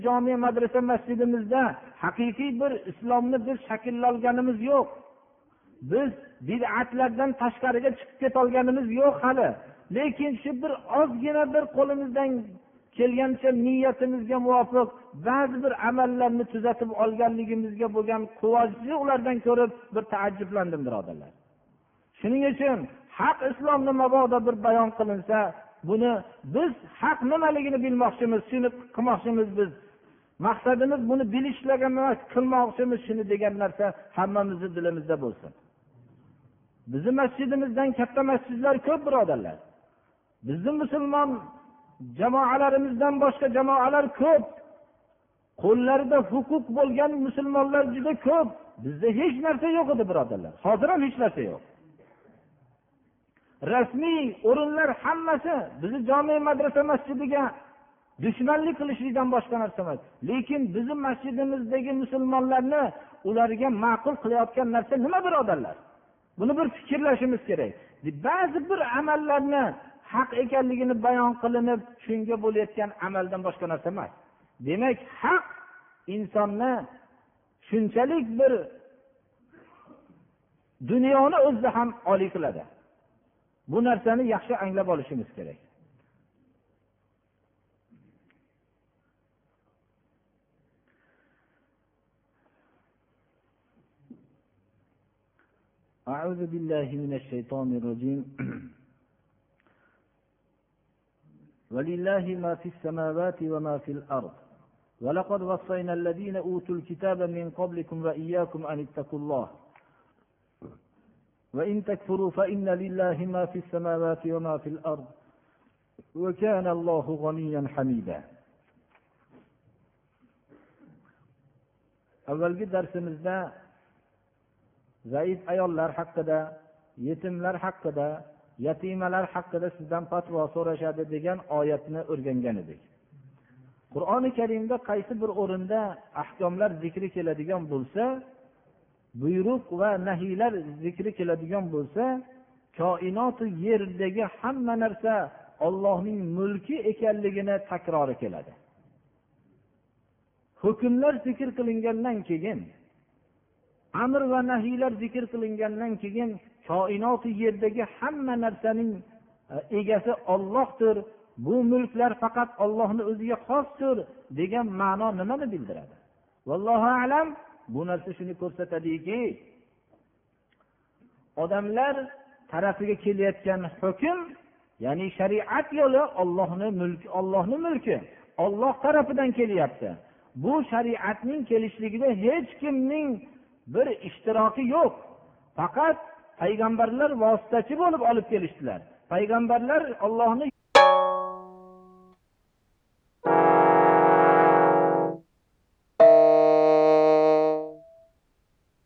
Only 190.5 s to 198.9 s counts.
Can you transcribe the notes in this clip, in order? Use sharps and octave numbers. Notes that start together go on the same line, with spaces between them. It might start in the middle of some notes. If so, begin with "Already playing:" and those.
F#3 C#5 D5 G#5
C#3 E3 F#3 A#4
D#3 E5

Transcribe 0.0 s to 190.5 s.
jome madrasa masjidimizda haqiqiy bir islomni biz shakllolganimiz yo'q. Biz bid'atlardan tashqariga chiqib ketolganimiz yo'q hali. Lekin shu bir ozgina bir qo'limizdan kelgancha niyatimizga muvofiq ba'zi bir amallarni tuzatib olganligimizga bo'lgan quvonchni ulardan ko'rib bir taajjublandim birodarlar. Shuning uchun haq islomni mabodo bir bayon qilinsa buni biz haq nimaligini bilmoqchimiz shuni qilmoqchimiz biz. Maqsadimiz buni bilishlik emas qilmoqchimiz shuni degan narsa hammamizni dilimizda bo'lsin. Bizni masjidimizdan katta masjidlar ko'p birodarlar. Bizni musulmon jamoalarimizdan boshqa jamoalar ko'p. Qo'llarida huquq bo'lgan musulmonlar juda ko'p. Bizda hech narsa yo'q edi birodarlar. Hozir ham hech narsa yo'q. Rasmiy o'rinlar hammasi bizni jome madrasa masjidiga dushmanlik qilishlikdan boshqa narsa emas. Lekin bizni masjidimizdagi musulmonlarni ularga ma'qul qilayotgan narsa nima birodarlar? Buni bir fikrlashimiz kerak. Ba'zi bir amallarni haq ekanligini bayon qilinib shunga bo'layotgan amaldan boshqa narsa emas. Demak haq insonni shunchalik bir dunyoni o'zida ham oliy qiladi. Bu narsani yaxshi anglab olishimiz kerak أعوذ بالله من الشيطان الرجيم ولله ما في السماوات وما في الأرض ولقد وصينا الذين أوتوا الكتاب من قبلكم وإياكم أن اتقوا الله وإن تكفروا فإن لله ما في السماوات وما في الأرض وكان الله غنيا حميدا avvalgi darsimizda zaif ayollar haqida yetimlar haqida yatimalar haqida sizdan fatvo so'rashadi degan oyatni o'rgangan edik qur'oni karimda qaysi bir o'rinda ahkomlar zikri keladigan bo'lsa buyruq va nahiylar zikri keladigan bo'lsa koinoti yerdagi hamma narsa ollohning mulki ekanligini takrori keladi. Hukmlar zikr qilingandan keyin amr va nahiylar zikr qilingandan keyin koinoti yerdagi hamma narsaning e, egasi ollohdir bu mulklar faqat ollohni o'ziga xosdir degan ma'no nimani bildiradi? Vallohu alam. Bu narsa shuni ko'rsatadiki odamlar tarafiga kelayotgan hukm ya'ni shariat yo'li ollohni mulki ollohni mulki olloh tarafidan kelyapti. Bu shariatning kelishligida hech kimning bir ishtiroki yo'q. Faqat payg'ambarlar vositachi bo'lib olib kelishdilar. Payg'ambarlar ollohni